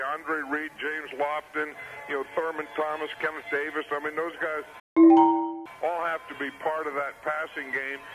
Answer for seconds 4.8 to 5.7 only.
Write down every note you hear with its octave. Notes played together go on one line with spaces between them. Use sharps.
E4
D5
G5
A#5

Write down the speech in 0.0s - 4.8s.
Andre Reed, James Lofton, you know, Thurman Thomas, Kenneth Davis. I mean, those guys